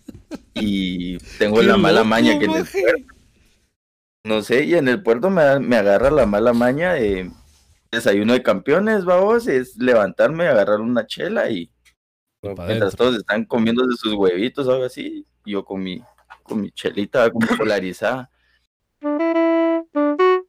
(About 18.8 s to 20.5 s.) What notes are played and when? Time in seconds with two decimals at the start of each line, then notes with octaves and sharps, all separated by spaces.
19.04 D4
19.19 E4
19.34 E4
19.96 D4
20.19 F#4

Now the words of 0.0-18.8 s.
Y tengo ¡Qué la mala maña que en el puerto, no sé, y en el puerto me, me agarra la mala maña de desayuno de campeones, vamos, es levantarme, agarrar una chela y mientras todos están comiéndose sus huevitos o algo así, yo con mi, con mi chelita como polarizada.